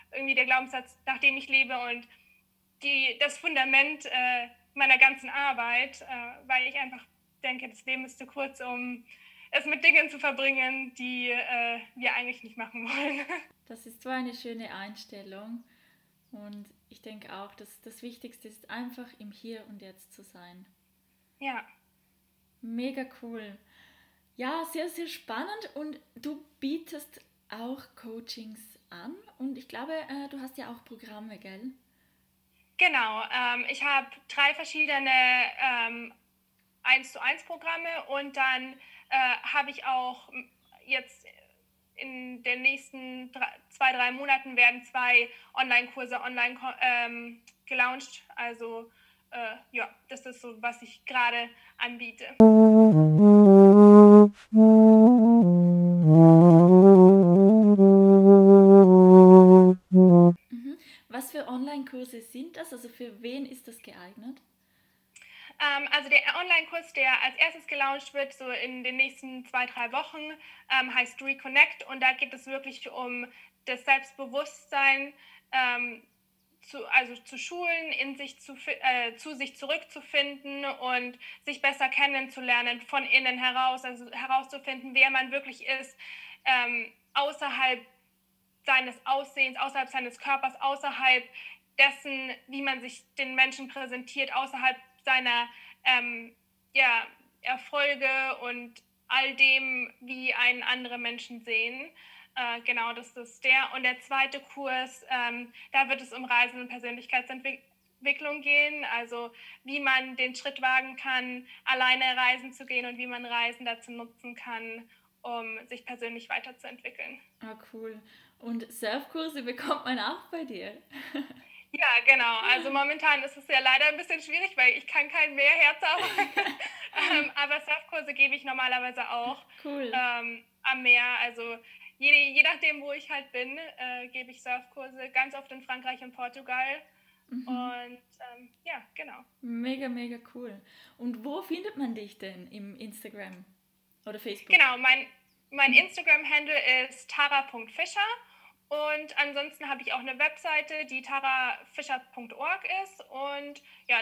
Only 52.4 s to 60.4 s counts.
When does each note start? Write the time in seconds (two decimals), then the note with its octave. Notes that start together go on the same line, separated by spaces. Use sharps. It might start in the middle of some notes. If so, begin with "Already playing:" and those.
Already playing: A3
52.92 D#3
53.19 G#3
53.46 G3
53.73 G#3
54.53 A3
55.07 B3
55.18 A3
55.25 A#3
55.42 F3
56.03 D#3
56.15 E3
56.41 F3
56.51 E3
56.60 F3
56.68 F#3
56.82 G3
56.95 F#3
57.09 G3
57.23 F3
57.36 G3
57.49 A3
57.63 G#3
57.77 G3
58.84 F#3
59.92 F#3
60.09 F3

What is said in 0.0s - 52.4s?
irgendwie der Glaubenssatz, nach dem ich lebe und die, das Fundament äh, meiner ganzen Arbeit, äh, weil ich einfach denke, das Leben ist zu kurz, um es mit Dingen zu verbringen, die äh, wir eigentlich nicht machen wollen. Das ist so eine schöne Einstellung. Und ich denke auch, dass das Wichtigste ist, einfach im Hier und Jetzt zu sein. Ja. Mega cool. Ja, sehr, sehr spannend. Und du bietest auch Coachings an. Und ich glaube, äh, du hast ja auch Programme, gell? Genau. Ähm, ich habe drei verschiedene ähm, 1 zu 1 Programme und dann äh, habe ich auch jetzt in den nächsten drei, zwei, drei Monaten werden zwei Online-Kurse online ähm, gelauncht. Also äh, ja, das ist so, was ich gerade anbiete.